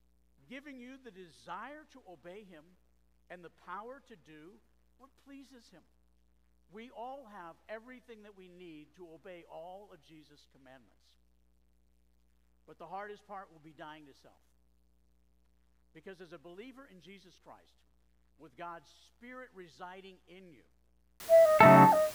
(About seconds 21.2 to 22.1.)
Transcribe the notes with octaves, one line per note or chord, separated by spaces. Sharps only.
E5
D#5
C#3 F#3 A3 D#4 A4 E5
A5
D#5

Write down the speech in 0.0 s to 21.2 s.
giving you the desire to obey Him and the power to do what pleases Him. We all have everything that we need to obey all of Jesus' commandments. But the hardest part will be dying to self. Because as a believer in Jesus Christ, with God's Spirit residing in you,